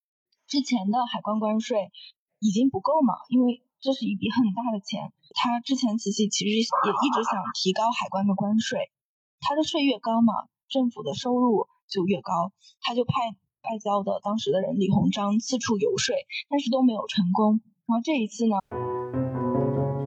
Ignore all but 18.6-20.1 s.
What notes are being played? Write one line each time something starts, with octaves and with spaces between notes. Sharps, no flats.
B2 B3
C3 C4
B2 B3
C#3 C#4
C#3 C#4